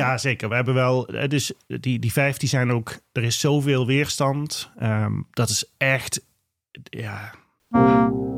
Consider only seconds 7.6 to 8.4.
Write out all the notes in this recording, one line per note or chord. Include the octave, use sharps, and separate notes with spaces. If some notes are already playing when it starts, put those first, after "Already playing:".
C2 A#2 G3 A#3 C4 G4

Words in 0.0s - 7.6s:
ja, zeker. We hebben wel... eh, Dus die, die vijf, die zijn ook... Er is zoveel weerstand. Ehm, dat is echt... Ja,